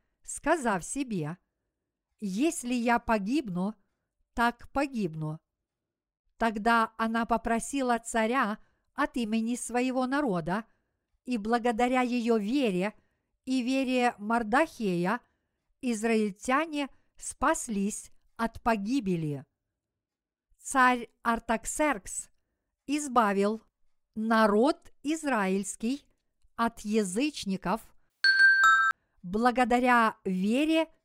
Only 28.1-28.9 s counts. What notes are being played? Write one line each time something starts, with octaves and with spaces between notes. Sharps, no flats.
G6
G6
E6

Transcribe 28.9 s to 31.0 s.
благодаря вере